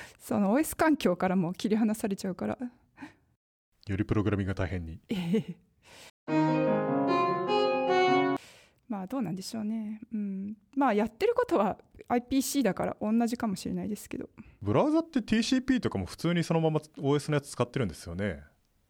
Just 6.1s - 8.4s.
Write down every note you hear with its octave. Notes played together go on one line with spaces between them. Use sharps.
D#3 D#4
C4
G#3
C#3
F#3 F4
F#3
C4 G#4
C4
F#3 F#4
C#3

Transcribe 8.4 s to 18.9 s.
まあどうなんでしょうね。うん。まあやってることは IPC だから同じかもしれないですけど。ブラウザって TCP とかも普通にそのまま OS のやつ使ってるんですよね。